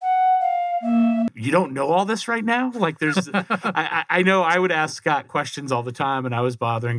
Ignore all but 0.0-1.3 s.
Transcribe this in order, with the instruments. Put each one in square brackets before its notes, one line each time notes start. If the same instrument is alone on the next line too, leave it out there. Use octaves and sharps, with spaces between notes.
[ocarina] F#5
F5
[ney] A#3 [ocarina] E5